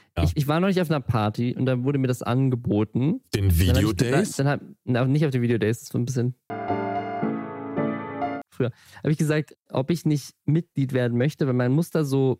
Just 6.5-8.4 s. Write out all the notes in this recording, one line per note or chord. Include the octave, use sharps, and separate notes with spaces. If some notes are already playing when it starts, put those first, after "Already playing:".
Already playing: A2 G3 D4 F5
A2 G3 D4 F5
F5
C#3 E3 A3
C#3 E3 A3 D5
F5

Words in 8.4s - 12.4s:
früher, habe ich gesagt, ob ich nicht Mitglied werden möchte, weil man muss da so,